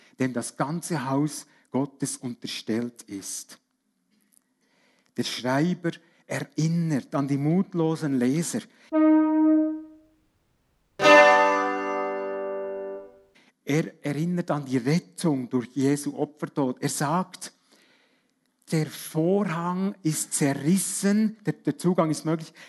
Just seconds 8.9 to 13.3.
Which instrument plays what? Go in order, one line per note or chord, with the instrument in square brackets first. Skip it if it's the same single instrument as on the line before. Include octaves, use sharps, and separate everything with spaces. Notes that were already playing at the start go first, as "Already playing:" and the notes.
[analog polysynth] D#4
[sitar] G3 B3 D4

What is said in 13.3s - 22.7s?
Er erinnert an die Rettung durch Jesu Opfertod. Er sagt, der Vorhang ist zerrissen, der, der, Zugang ist möglich,